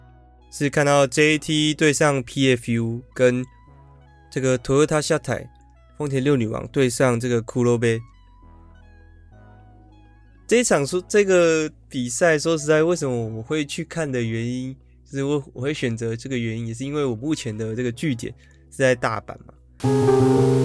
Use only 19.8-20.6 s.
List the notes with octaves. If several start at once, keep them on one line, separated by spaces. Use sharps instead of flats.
C3 G#4
C3
G4
C3
A#4
C3